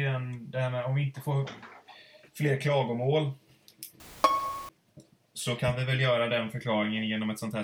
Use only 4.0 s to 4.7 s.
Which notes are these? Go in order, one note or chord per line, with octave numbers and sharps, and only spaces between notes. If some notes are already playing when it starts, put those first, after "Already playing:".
C#6